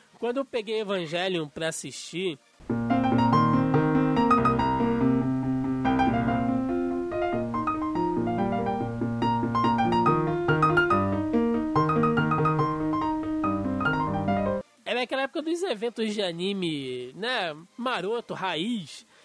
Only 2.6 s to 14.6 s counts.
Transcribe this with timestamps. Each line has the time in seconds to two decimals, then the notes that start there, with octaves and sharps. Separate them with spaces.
2.70 A#2
2.90 C4 F5
3.04 G5
3.12 A#2
3.18 A#5
3.32 D#3 C6
3.53 C4
3.74 D#3
3.95 C4
4.16 A#3 A#5
4.31 D#6
4.38 C2
4.45 D#6
4.59 C2 A#5
4.80 A#3
5.01 C3
5.21 C3
5.43 C3
5.64 C3
5.85 C2 G5
5.99 G5
6.07 A#2
6.13 F5
6.27 C4 F5
6.48 C4
6.69 F4
6.91 F4
7.11 F4 D#5
7.22 F5
7.32 A#2 D#5
7.54 D#4 C6
7.67 D#6
7.74 D#4
7.82 C6
7.95 F3 A#5
8.16 A#2
8.27 F5
8.38 G3 G5
8.52 F5
8.59 A#3
8.66 G5
8.80 A#2
9.01 A#2
9.22 A#2 A#5
9.43 A#2
9.55 C6
9.64 A#2 A#5
9.78 G5
9.85 F3
9.92 A#5
10.06 D#3 D#6
10.27 F4
10.48 D#3 F6
10.62 D#6
10.69 F4
10.77 F6
10.90 G2 D#6
11.12 D#4
11.33 A#3
11.54 D#4
11.76 D#3 C6
11.89 D#6
11.96 A#3
12.03 D#6
12.17 D#3 F6
12.31 D#6
12.38 D#3
12.45 D#6
12.59 D#3 C6
12.80 D#4
12.93 C6
13.01 D#4 A#5
13.23 D#4
13.43 G2 D#6
13.65 C4
13.80 D#6
13.85 D#3 F6
13.93 A#5
14.00 C6
14.07 G2
14.14 G5
14.28 G3 F5
14.37 D#5
14.46 C5